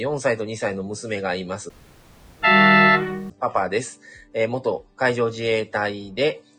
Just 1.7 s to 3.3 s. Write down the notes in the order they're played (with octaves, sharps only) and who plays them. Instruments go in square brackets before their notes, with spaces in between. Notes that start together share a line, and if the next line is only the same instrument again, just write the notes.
[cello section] D#3 G3 F#4 [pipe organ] E5 F5 A5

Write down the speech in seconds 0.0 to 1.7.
4歳と2歳の娘がいます。